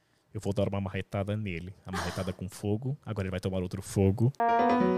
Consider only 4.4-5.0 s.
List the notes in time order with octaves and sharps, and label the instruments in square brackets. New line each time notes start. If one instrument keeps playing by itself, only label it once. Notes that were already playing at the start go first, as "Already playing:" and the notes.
Already playing: [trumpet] A#3
[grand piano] A#4
B3
B3
F#3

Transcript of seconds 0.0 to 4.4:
Eu vou dar uma marretada nele. A marretada com fogo. Agora ele vai tomar outro fogo.